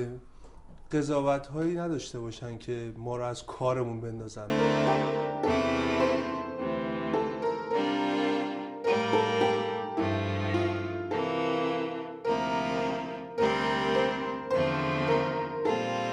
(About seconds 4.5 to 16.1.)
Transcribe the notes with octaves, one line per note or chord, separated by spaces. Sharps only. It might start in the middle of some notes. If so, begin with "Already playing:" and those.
Already playing: D2 D3 A3 C4 D4 E4
A#4
G4
E2 C3 E3 A3 E4 A4
C5
D2 C3 E3
A4
A#4
C3 G3 D4 F4 A#4
A2 G3 A#3 A#4
A4
G4
G2 F3 A3 E4
F4
C3 E3 A#3 A4
D2 C3 F3 A#3 E4 A#4
D2 C3 G3 C4 A#4
C5
E2 D3 F3 A3 C4 C5
A#4
A#2 G3 C4 F4 A4